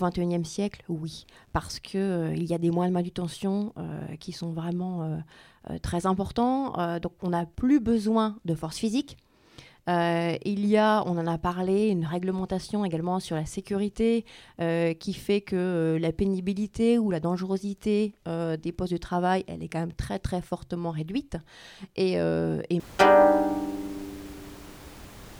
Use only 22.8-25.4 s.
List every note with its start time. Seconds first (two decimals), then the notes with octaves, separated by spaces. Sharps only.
22.99 G3 B3 D4 D#4 G4 G#4